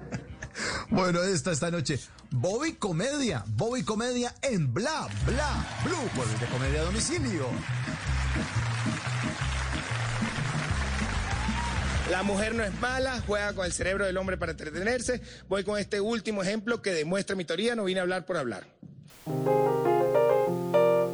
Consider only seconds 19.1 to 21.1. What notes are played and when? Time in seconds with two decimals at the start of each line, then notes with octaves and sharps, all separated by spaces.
19.26 C3 D#3
19.46 G#4 C5
19.66 G4 A#4
19.85 F4 G#4
20.00 G#4 C5
20.14 A#4 D5
20.29 G#4 C5
20.45 C3 F3
20.74 A#4 D5